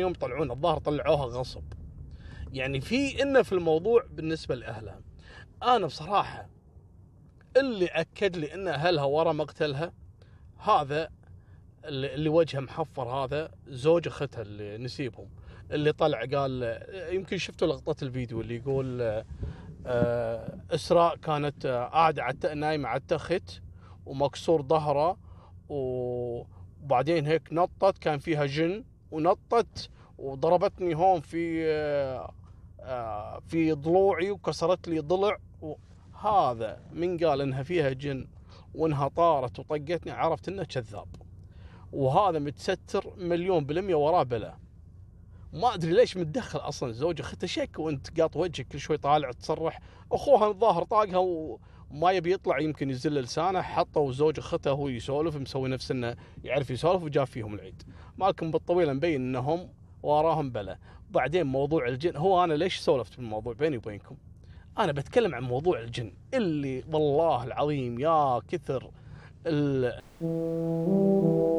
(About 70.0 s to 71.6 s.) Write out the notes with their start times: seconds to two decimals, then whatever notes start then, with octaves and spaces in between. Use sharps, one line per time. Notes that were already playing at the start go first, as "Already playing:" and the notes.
70.21 E3
70.88 G3
71.22 E3